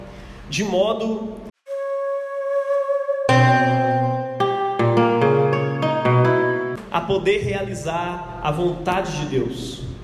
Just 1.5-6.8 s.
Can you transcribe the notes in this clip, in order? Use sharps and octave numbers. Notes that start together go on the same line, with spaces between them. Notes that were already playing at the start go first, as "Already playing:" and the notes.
C#5
B2 C4
G4
A#2
A#3
C#3
C#5
D#4
B2
E4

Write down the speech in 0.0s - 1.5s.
de modo